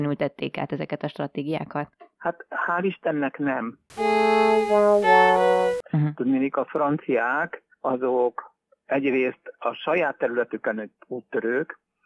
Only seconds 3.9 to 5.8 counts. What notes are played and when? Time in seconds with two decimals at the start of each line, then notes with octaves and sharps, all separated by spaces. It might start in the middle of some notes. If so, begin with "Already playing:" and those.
3.99 A3 G#4
4.69 G#3
5.03 F#3 A4
5.38 B4